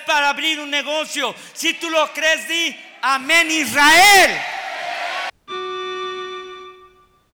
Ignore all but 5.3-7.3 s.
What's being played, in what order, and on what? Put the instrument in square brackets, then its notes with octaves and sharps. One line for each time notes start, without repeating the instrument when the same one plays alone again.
[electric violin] F#4 D6